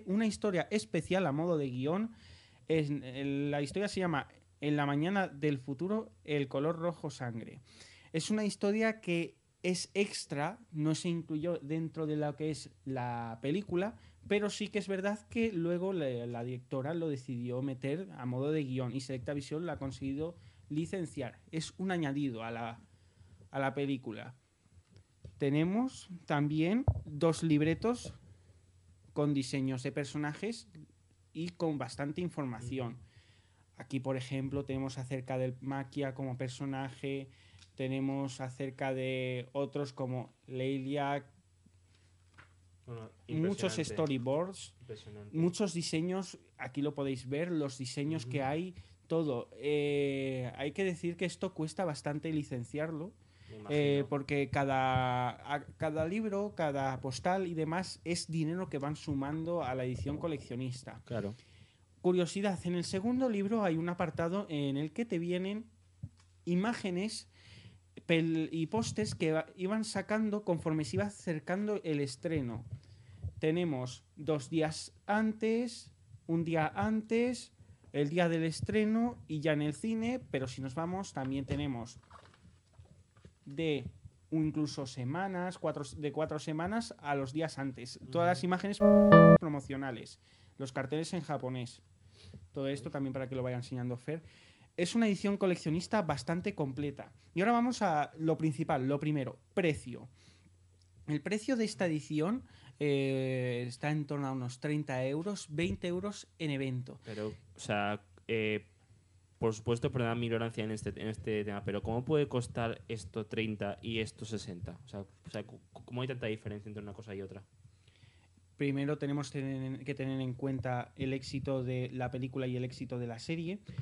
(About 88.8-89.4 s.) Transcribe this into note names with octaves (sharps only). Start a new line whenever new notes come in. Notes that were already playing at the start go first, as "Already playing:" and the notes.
Already playing: G#3 D5
E3 D5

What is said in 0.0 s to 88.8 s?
una historia especial a modo de guion. La historia se llama En la mañana del futuro, el color rojo sangre. Es una historia que es extra, no se incluyó dentro de lo que es la película, pero sí que es verdad que luego la, la directora lo decidió meter a modo de guion y Selecta Visión la ha conseguido licenciar. Es un añadido a la, a la película. Tenemos también dos libretos con diseños de personajes y con bastante información. Aquí, por ejemplo, tenemos acerca del Maquia como personaje, tenemos acerca de otros como Leilia, Bueno, muchos storyboards, muchos diseños, aquí lo podéis ver, los diseños que hay, todo. Eh, hay que decir que esto cuesta bastante licenciarlo, eh, porque cada, cada libro, cada postal y demás es dinero que van sumando a la edición coleccionista. Claro. Curiosidad, en el segundo libro hay un apartado en el que te vienen imágenes y postes que iban sacando conforme se iba acercando el estreno. Tenemos dos días antes, un día antes, el día del estreno y ya en el cine, pero si nos vamos también tenemos de incluso semanas, cuatro, de cuatro semanas a los días antes. Todas las imágenes